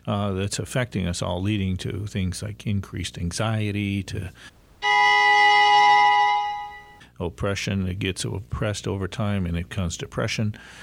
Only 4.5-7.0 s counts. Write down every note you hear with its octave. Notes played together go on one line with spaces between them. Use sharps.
G#4 B5